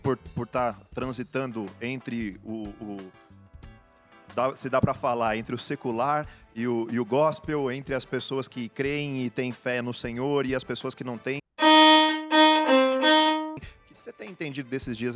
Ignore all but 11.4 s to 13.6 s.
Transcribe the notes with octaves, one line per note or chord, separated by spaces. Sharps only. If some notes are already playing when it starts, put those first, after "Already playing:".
D#4
D#4
C4
D#4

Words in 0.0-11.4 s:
por estar por tá transitando entre o. o dá- se dá pra falar, entre o secular e o, e o gospel, entre as pessoas que creem e têm fé no Senhor e as pessoas que não têm.